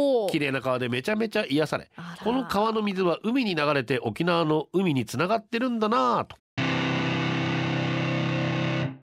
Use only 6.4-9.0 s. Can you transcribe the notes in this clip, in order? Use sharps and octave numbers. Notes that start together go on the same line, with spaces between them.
C3 E3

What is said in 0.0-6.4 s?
綺麗な川でめちゃめちゃ癒されこの川の水は海に流れて沖縄の海につながってるんだなぁと。